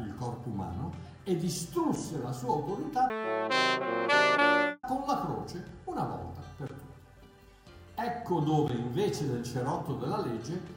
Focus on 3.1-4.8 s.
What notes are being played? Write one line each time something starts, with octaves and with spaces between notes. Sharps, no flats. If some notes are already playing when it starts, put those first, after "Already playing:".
Already playing: A3
A2 F#3
C3 D#3 F#3 C4
A#2 F#3 C4
C3 D#3 F#3 D4
A#2 F#3 D4